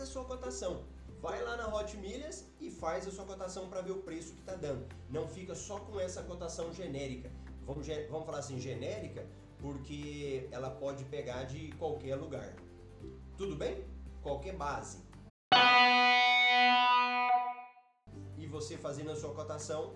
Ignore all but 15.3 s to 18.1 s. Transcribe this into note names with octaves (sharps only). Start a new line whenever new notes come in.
F#5 B5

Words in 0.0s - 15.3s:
a sua cotação. Vai lá na Hot Milhas e faz a sua cotação para ver o preço que está dando. Não fica só com essa cotação genérica. Vamos, vamos falar assim, genérica, porque ela pode pegar de qualquer lugar. Tudo bem? Qualquer base.